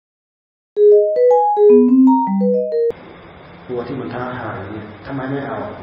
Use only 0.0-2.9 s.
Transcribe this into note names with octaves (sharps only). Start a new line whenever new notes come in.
G#4
D#5
B4
G#5
G#4
B3
C4
A#5
G3
B4
D#5
A#4